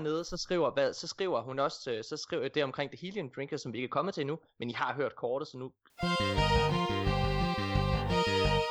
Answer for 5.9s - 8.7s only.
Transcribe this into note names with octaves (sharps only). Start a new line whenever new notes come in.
F3 C5 F5
G2
G1 A#4 D#5
G1
F3 F4 A#4
G2
G1 G4 C5
G1
F3
G2
G1
G1
F3 A#4 D#5
G2
G1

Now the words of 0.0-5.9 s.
nede, så skriver, hvad, så skriver hun også, øh, så skriver det omkring The Helium Drinker, som vi ikke er kommet til endnu, men I har hørt kortet, så nu